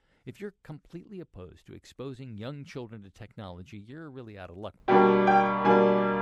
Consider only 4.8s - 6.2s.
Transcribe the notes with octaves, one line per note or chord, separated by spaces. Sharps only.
B2 G3 A#3 D4 G5
G5
B2 G3 A#3 D4 G#5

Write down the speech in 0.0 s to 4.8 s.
If you're completely opposed to exposing young children to technology, you're really out of luck